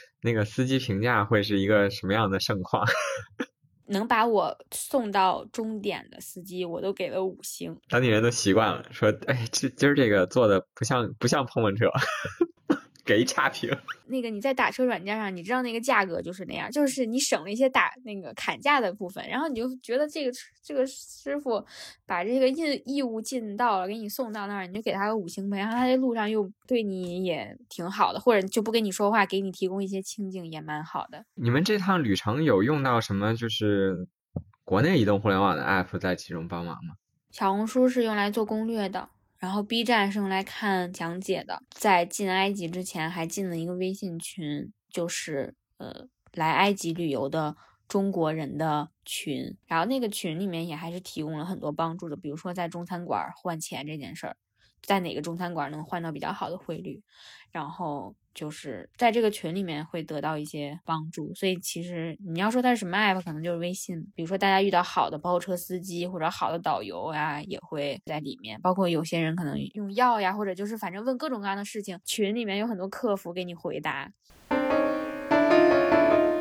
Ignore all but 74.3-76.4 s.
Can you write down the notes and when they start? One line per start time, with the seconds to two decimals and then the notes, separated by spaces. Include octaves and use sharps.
74.51 C4 D4
74.70 C#4 D#4
75.31 D4 E4
75.50 D#4 F4
75.71 C#4 D#4
75.92 D4 E4
76.11 D#4 F4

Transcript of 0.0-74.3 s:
那个司机评价会是一个什么样的盛况？能把我送到终点的司机，我都给了五星。当地人都习惯了，说，哎，这今儿这个坐的不像不像碰碰车。给差评。那个你在打车软件上，你知道那个价格就是那样，就是你省了一些打那个砍价的部分，然后你就觉得这个这个师傅把这个义义务尽到了，给你送到那儿，你就给他个五星呗。然后他在路上又对你也挺好的，或者就不跟你说话，给你提供一些清静，也蛮好的。你们这趟旅程有用到什么？就是 国内移动互联网的 app 在其中帮忙吗？小红书是用来做攻略的。然后 B 站是用来看讲解的，在进埃及之前还进了一个微信群，就是呃来埃及旅游的 中国人的群。然后那个群里面也还是提供了很多帮助的，比如说在中餐馆换钱这件事儿，在哪个中餐馆能换到比较好的汇率，然后。就是在这个群里面会得到一些帮助，所以其实你要说它是什么 app，可能就是微信。比如说大家遇到好的包车司机或者好的导游呀，也会在里面。包括有些人可能用药呀，或者就是反正问各种各样的事情，群里面有很多客服给你回答。